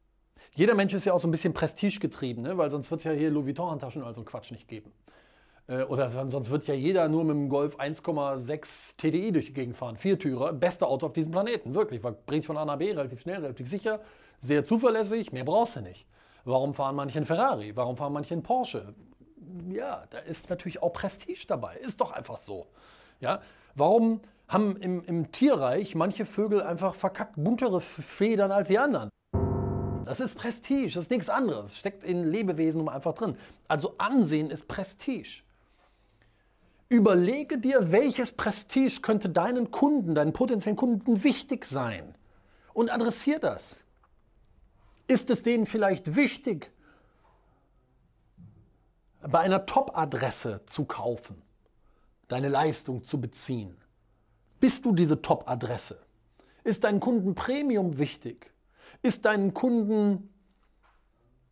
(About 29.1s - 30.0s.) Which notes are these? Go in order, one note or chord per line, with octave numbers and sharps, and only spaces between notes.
D1 G1 C3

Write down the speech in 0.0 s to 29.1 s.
jeder Mensch ist ja auch so ein bisschen prestigegetrieben, ne? weil sonst wird es ja hier Louis Vuitton-Handtaschen oder so einen Quatsch nicht geben. Äh, oder sonst wird ja jeder nur mit dem Golf 1,6 TDI durch die Gegend fahren. Viertürer, beste Auto auf diesem Planeten, wirklich. Weil bringt von A nach B relativ schnell, relativ sicher, sehr zuverlässig, mehr brauchst du nicht. Warum fahren manche in Ferrari? Warum fahren manche in Porsche? Ja, da ist natürlich auch Prestige dabei. Ist doch einfach so. Ja? Warum haben im, im Tierreich manche Vögel einfach verkackt buntere Federn als die anderen.